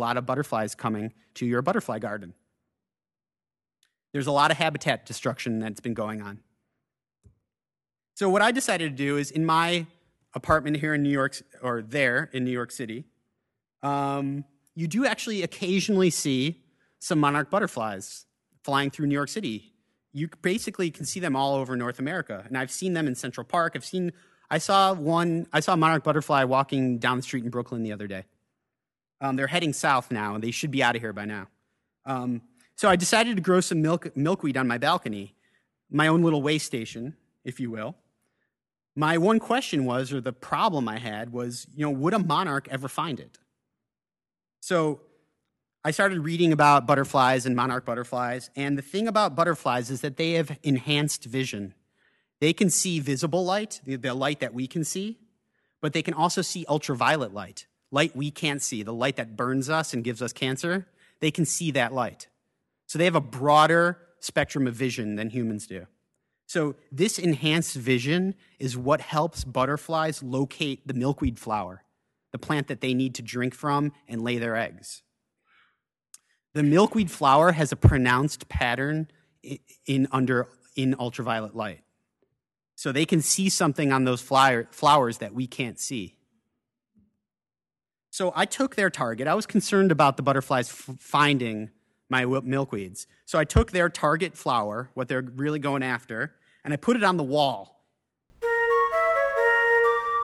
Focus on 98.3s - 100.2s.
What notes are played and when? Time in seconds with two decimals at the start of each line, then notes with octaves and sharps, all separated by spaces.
98.42 A#4
98.70 C#6
98.92 E5
99.15 C#5
99.36 A#4
99.84 D6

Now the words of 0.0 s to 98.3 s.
lot of butterflies coming to your butterfly garden. There's a lot of habitat destruction that's been going on. So, what I decided to do is in my apartment here in New York, or there in New York City, um, you do actually occasionally see some monarch butterflies flying through New York City you basically can see them all over North America. And I've seen them in Central Park. I've seen, I saw one, I saw a monarch butterfly walking down the street in Brooklyn the other day. Um, they're heading south now, and they should be out of here by now. Um, so I decided to grow some milk, milkweed on my balcony, my own little way station, if you will. My one question was, or the problem I had was, you know, would a monarch ever find it? So I started reading about butterflies and monarch butterflies, and the thing about butterflies is that they have enhanced vision. They can see visible light, the, light that we can see, but they can also see ultraviolet light, light we can't see, the light that burns us and gives us cancer. They can see that light. So they have a broader spectrum of vision than humans do. So this enhanced vision is what helps butterflies locate the milkweed flower, the plant that they need to drink from and lay their eggs. The milkweed flower has a pronounced pattern in under in ultraviolet light. So they can see something on those flyer, flowers that we can't see. So I took their target. I was concerned about the butterflies finding my milkweeds. So I took their target flower, what they're really going after, and I put it on the wall,